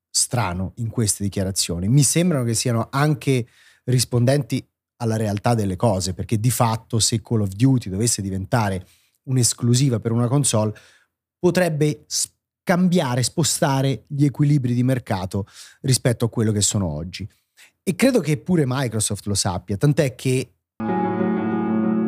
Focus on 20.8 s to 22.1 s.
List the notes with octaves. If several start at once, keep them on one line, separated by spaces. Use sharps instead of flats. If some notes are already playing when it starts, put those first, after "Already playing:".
Already playing: A2 G#5
F#3
A2
F#3
A2
F#3
A2
F#3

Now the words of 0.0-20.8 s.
strano in queste dichiarazioni. Mi sembrano che siano anche rispondenti alla realtà delle cose, perché di fatto se Call of Duty dovesse diventare un'esclusiva per una console, potrebbe cambiare, spostare gli equilibri di mercato rispetto a quello che sono oggi. E credo che pure Microsoft lo sappia, tant'è che